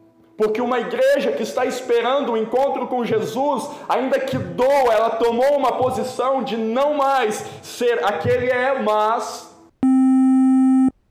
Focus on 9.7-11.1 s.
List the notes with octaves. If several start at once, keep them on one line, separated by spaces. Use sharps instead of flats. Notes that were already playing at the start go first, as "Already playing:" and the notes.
C4